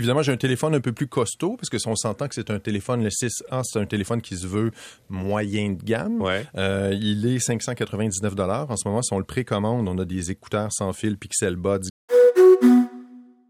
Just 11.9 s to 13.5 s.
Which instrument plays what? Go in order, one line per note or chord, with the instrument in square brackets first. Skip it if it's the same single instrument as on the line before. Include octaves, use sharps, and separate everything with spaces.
[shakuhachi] B4
F#4
B3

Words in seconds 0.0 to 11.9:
Évidemment, j'ai un téléphone un peu plus costaud parce que si on s'entend que c'est un téléphone, le 6A, c'est un téléphone qui se veut moyen de gamme. Ouais. Euh, il est 599 En ce moment, si on le précommande, on a des écouteurs sans fil Pixel Buds